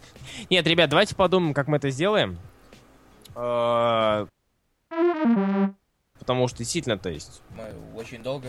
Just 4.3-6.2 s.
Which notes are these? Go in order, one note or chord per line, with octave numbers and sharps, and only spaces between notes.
E4
F4
D#4
A#3
G3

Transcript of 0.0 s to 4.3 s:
Нет, ребят, давайте подумаем, как мы это сделаем. Э,